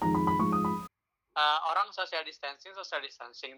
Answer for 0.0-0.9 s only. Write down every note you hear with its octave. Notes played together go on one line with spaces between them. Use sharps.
F2 D#3 G#3 A#5
B5
B5
G#2 F3 G#3 C#6
D#6
B5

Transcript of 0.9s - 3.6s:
eh, orang social distancing social distancing.